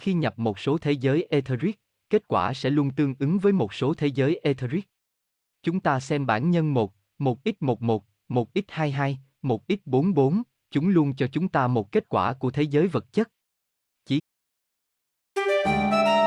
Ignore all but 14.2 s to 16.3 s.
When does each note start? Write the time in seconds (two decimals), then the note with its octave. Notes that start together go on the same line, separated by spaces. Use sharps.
15.36 G4
15.48 D5
15.65 D2 G#3 G5 B6
15.91 E5 E6
16.05 A#5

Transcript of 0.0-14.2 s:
khi nhập một số thế giới etheric, kết quả sẽ luôn tương ứng với một số thế giới etheric. Chúng ta xem bản nhân 1, 1x11, 1x22, 1x44, chúng luôn cho chúng ta một kết quả của thế giới vật chất. Chỉ